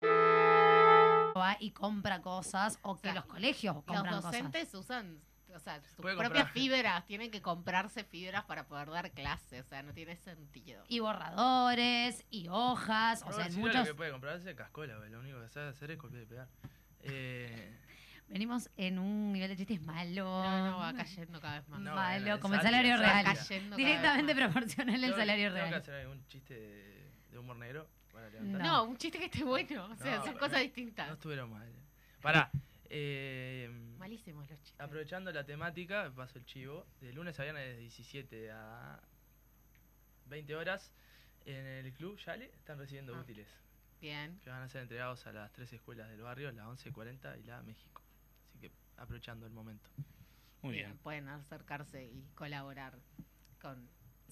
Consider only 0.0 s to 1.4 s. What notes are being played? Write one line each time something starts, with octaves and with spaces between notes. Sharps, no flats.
E3 G#4 A4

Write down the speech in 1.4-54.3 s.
va y compra cosas o que sea, los colegios Los compran cosas. docentes usan, o sea, sus Puede propias comprar. fibras, tienen que comprarse fibras para poder dar clase, o sea, no tiene sentido. Y borradores, y hojas, o sea, muchos... lo que puede comprarse es cascola, lo único que sabe hacer es copiar y pegar. Eh, Venimos en un nivel de chistes malo. No, no, va cayendo cada vez más. No, malo, bueno, como el salario real. Cayendo Directamente proporcional al tengo- salario tengo que real. hacer algún chiste de, de humor negro para. No, un chiste que esté bueno, o sea, No, son no, cosas No distintas. estuvieron mal. Pará. Eh, Malísimos los chistes. aprovechando la temática, paso el chivo. De lunes a viernes de 17 a 20 horas en el club Yale están recibiendo Ah. útiles Bien. que van a ser entregados a las tres escuelas del barrio, la 1140 y la México. Aprovechando el momento. Muy bien. bien. Pueden acercarse y colaborar con